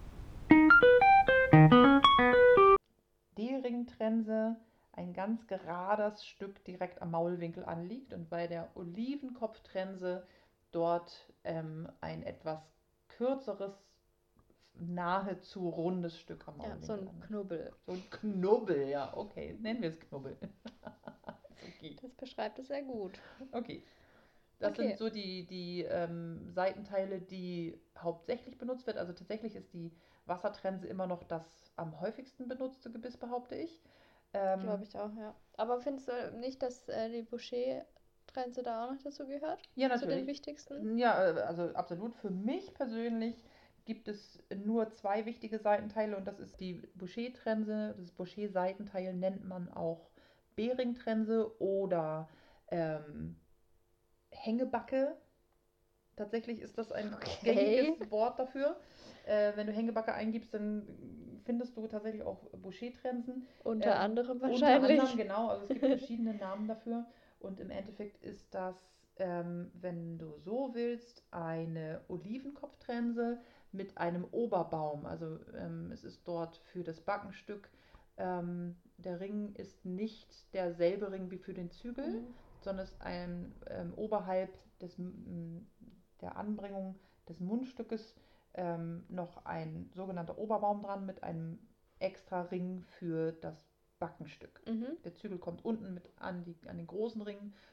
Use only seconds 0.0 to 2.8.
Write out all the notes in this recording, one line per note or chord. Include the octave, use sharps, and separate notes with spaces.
D#4
F6
B4
G5
C5
D#3
B3
C#4
C#6
B3
B4
G4